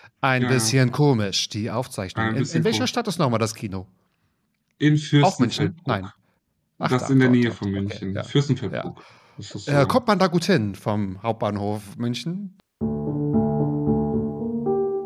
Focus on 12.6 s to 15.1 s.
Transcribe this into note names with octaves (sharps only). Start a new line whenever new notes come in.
D2
D3
D2
D3
D2
D2
A#3
G4